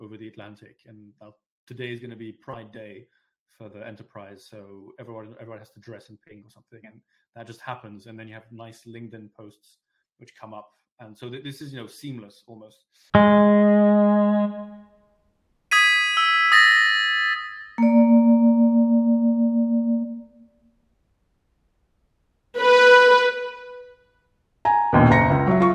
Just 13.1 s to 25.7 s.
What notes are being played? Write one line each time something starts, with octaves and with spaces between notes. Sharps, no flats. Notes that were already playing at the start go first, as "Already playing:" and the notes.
G#3
D#6 G#6 B6 D#7
E6
D#6 A6 A#6
A#3 D5
B4
G#5 A#5
A#1 D#2 B2
F#1 A#5 A#6 C#7
C#2
F#3 E5
F4 C#6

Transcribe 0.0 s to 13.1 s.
over the Atlantic. And today is going to be Pride Day for the enterprise, so everyone everyone has to dress in pink or something, and that just happens. And then you have nice LinkedIn posts which come up and so this is you know seamless almost.